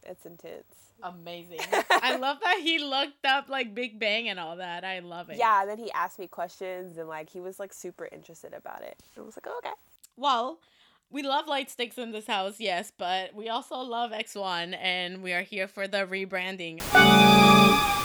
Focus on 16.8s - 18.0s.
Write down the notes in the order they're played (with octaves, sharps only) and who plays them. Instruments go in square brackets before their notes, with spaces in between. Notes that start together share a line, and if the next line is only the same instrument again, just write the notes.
[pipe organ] C#3 G3 A3 [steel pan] F#5 [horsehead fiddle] G#5 [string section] D6 D#6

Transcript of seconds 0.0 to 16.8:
it's intense. Amazing. I love that he looked up like Big Bang and all that. I love it. Yeah, and then he asked me questions, and like he was like super interested about it. And I was like, oh, okay. Well, we love light sticks in this house, yes, but we also love X1 and we are here for the rebranding